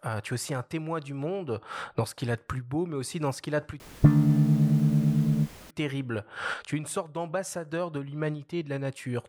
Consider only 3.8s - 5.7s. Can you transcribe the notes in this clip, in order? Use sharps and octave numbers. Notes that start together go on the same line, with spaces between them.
D3 D#3 A3 D4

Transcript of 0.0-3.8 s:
Euh, tu es aussi un témoin du monde dans ce qu'il a de plus beau, mais aussi dans ce qu'il a de plus